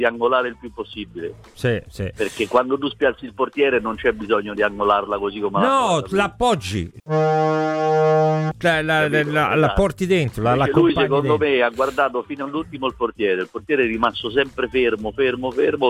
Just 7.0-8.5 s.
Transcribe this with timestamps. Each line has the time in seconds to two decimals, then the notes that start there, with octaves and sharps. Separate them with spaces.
7.09 D#3